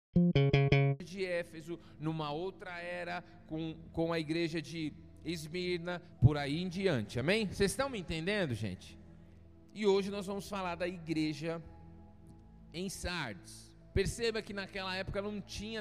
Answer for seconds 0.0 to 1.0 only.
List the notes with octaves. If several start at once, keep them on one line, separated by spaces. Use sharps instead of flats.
F3
C#3
C#3
C#3